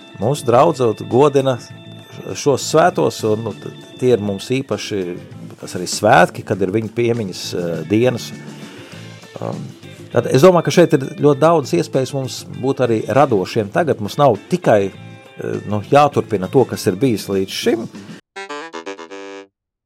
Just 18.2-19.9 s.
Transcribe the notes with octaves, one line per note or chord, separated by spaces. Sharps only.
G3
D3
E3
E2
G2
E2
G2